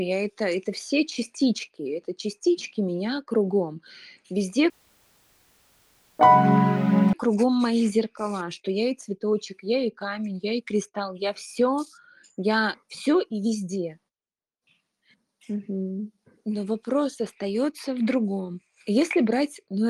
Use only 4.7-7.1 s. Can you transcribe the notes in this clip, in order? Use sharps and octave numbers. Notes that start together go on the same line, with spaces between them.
C#3 F#3 G#3 D#5 F#5 B5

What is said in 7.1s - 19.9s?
кругом мои зеркала, что я и цветочек, я и камень, я и кристалл, я все, я все и везде. Но вопрос остается в другом. Если брать, ну